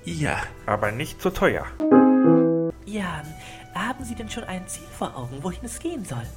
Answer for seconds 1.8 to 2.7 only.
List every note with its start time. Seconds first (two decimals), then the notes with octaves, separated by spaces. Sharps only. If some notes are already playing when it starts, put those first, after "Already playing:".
Already playing: D#4
1.91 C4 G#4
2.24 E3